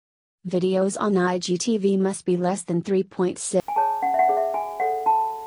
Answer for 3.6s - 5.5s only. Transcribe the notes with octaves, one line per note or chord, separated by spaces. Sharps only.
G#5
G#4 C#5 A5
C#4 F#5
E5
F#5
G#4 C#5
E5
F#4 G#5
A4 C#5 F#5
F#4 A5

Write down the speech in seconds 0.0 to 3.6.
Videos on IGTV must be less than 3.6